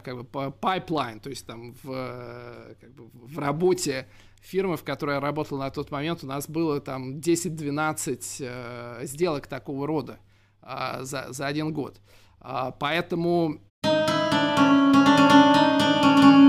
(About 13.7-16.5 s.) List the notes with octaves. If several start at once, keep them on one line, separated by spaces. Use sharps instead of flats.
D#4
E4
D4
C#4
C#4
D4
C#4
D4
D#4
D4
C#4
D4
C#4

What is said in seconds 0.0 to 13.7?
как бы pipeline, то есть там в, как бы в работе фирмы, в которой я работал на тот момент, у нас было там 10-12 э, сделок такого рода э, за, за один год. Э, поэтому,